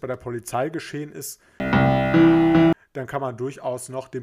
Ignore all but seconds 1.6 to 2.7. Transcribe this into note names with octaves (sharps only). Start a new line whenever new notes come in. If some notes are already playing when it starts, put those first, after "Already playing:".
Already playing: C2
C2
E3
E3